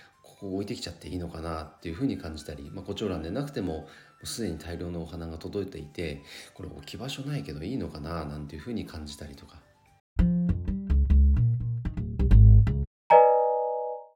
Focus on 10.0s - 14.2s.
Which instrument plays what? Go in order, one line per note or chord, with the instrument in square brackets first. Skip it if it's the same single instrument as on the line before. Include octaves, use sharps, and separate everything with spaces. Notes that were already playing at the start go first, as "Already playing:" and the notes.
[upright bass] F3
F2
G3
C#2
C#2
A#2
A#2
D#3
D1
C2
G#1
C#2
[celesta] B4 D5 D#5 G#5 A#5